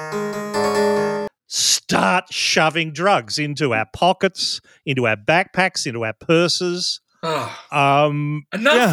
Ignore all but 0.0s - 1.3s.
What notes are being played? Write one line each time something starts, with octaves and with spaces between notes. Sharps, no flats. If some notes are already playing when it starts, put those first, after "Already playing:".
Already playing: D#3
G#3
G#3
G#2 D4
C#4
G#3 D4
D#3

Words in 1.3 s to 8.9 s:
start shoving drugs into our pockets, into our backpacks, into our purses. Oh, um, enough yeah.